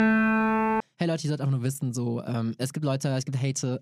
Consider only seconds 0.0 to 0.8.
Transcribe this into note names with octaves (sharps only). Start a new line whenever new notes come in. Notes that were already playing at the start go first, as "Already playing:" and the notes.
Already playing: A3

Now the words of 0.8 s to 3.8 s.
hey Leute, ihr sollt einfach nur wissen, so, ähm, es gibt Leute, es gibt Hate,